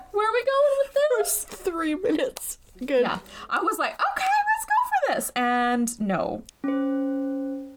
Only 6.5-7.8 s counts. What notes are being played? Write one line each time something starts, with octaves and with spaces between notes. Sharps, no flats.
C#4 C5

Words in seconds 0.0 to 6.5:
where are we going with this? First three minutes. Good. Yeah, I was like, okay, let's go for this, and no,